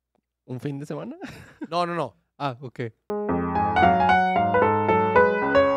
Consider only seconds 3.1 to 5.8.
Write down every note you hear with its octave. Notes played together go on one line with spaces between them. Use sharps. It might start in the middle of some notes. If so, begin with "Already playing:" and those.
Already playing: G#3
F2
G#2 G#5
F#5
F#3 F5
G#5
F#3 F#5
G#2 F5
B4
G#2 A4
F#3 A4
G#3 B4
C#2
C#5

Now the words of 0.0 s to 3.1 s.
¿Un fin de semana? No, no, no. Ah, ok.